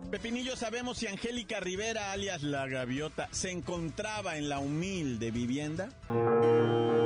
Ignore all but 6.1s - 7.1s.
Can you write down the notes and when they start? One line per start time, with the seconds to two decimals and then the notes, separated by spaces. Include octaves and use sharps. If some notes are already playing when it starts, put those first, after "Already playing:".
Already playing: A#2
6.27 A#2
6.42 D#3
6.59 A#2
6.89 A#2